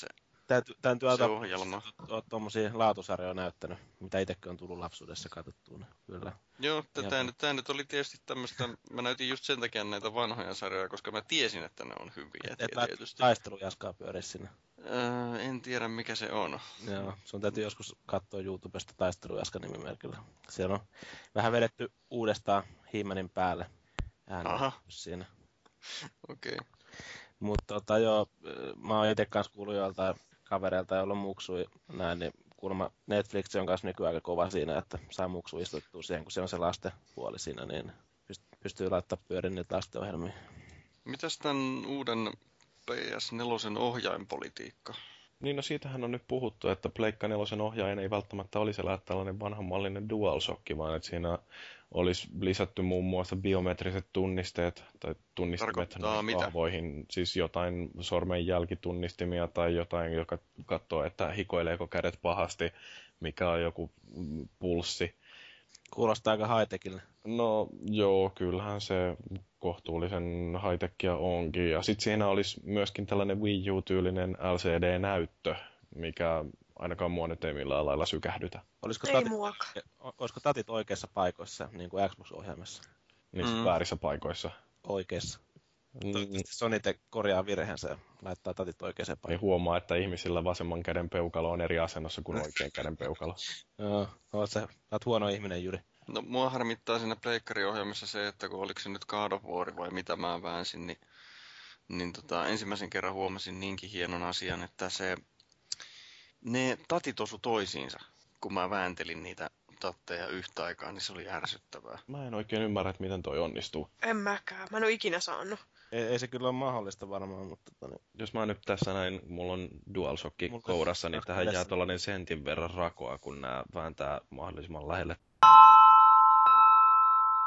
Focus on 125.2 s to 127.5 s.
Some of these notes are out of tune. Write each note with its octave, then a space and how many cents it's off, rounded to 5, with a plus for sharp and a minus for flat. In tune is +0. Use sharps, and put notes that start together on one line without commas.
A5 +0 C6 -10 E6 +0
A5 +0 E6 +0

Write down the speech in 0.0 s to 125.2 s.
se täytyy se ohjelma. tuommoisia laatusarjoja näyttänyt, mitä itsekin on tullut lapsuudessa katsottua. Kyllä. Joo, tämä nyt, tämä nyt oli tietysti tämmöistä, mä näytin just sen takia näitä vanhoja sarjoja, koska mä tiesin, että ne on hyviä. Et, et tietysti. taistelujaskaa pyöri sinne. Öö, en tiedä mikä se on. Joo, sun täytyy joskus katsoa YouTubesta taistelujaska nimimerkillä. Siellä on vähän vedetty uudestaan Hiimenin päälle ääni siinä. Okei. Okay. Mutta tota, joo, mä oon itse kanssa kuullut joiltain kavereilta, joilla on muksui näin, niin kuulemma Netflix on kanssa nykyään aika kova siinä, että saa muksu istuttua siihen, kun se on se lastenpuoli siinä, niin pystyy laittamaan pyörin niitä lastenohjelmia. Mitäs tämän uuden PS4 ohjainpolitiikka? Niin no siitähän on nyt puhuttu, että Pleikka 4 ohjaajan ei välttämättä olisi tällainen vanhanmallinen DualShock, vaan että siinä olisi lisätty muun muassa biometriset tunnisteet tai tunnistimet kahvoihin, siis jotain sormenjälkitunnistimia tai jotain, joka katsoo, että hikoileeko kädet pahasti, mikä on joku pulssi. Kuulostaa aika high No joo, kyllähän se kohtuullisen high onkin. Ja sitten siinä olisi myöskin tällainen Wii U-tyylinen LCD-näyttö, mikä ainakaan mua nyt ei millään lailla sykähdytä. Olisiko Ei tatit, olisiko tatit oikeassa paikoissa, niin kuin Xbox-ohjelmassa? Niissä mm. väärissä paikoissa. Oikeassa. Mm, Toivottavasti Sony te korjaa virheensä ja laittaa tatit oikeaan ei paikkaan. huomaa, että ihmisillä vasemman käden peukalo on eri asennossa kuin oikean käden peukalo. Joo, oot sä, sä oot huono ihminen, Juri. No mua harmittaa siinä pleikkariohjelmassa se, että kun oliko se nyt God of War vai mitä mä väänsin, niin, niin tota, ensimmäisen kerran huomasin niinkin hienon asian, että se, ne tatit osu toisiinsa, kun mä vääntelin niitä tatteja yhtä aikaa, niin se oli ärsyttävää. Mä en oikein ymmärrä, että miten toi onnistuu. En mäkään. Mä en ole ikinä saanut. Ei, ei se kyllä ole mahdollista varmaan, mutta tota, niin, Jos mä nyt tässä näin, mulla on DualShock Mulla- kourassa, niin tähän jää tuollainen sentin verran rakoa, kun nämä vääntää mahdollisimman lähelle